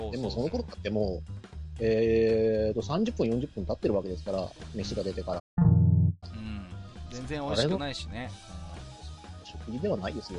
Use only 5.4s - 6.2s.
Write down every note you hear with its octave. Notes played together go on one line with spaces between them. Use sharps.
F#2 A#2 D#3 F3